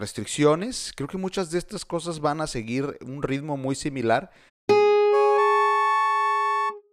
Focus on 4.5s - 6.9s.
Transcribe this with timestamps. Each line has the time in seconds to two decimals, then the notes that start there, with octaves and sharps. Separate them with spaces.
4.69 G#4
5.13 C#5 G#5
5.37 A5 C#6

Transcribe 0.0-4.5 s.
restricciones, creo que muchas de estas cosas van a seguir un ritmo muy similar